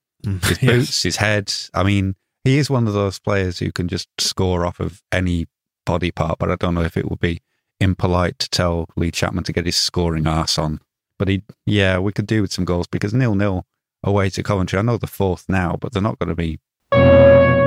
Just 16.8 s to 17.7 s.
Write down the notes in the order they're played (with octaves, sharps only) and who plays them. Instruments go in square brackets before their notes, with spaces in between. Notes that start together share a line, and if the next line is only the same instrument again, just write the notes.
[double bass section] F1 F2 B2 [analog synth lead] C#5